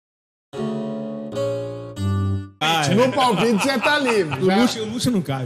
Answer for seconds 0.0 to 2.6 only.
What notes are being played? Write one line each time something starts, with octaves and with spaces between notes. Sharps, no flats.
D2 C#3
A#1 C#4
G2 D4